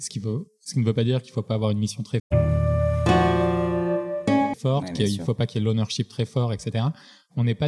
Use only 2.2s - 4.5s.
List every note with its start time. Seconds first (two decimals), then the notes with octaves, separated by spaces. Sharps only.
2.32 E2 A#2 D#3 D5
3.06 F3 F#4
4.27 C#4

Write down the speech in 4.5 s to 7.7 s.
forte, ouais, qu'il faut pas qu'il y ait l'ownership très fort, etc. On n'est pas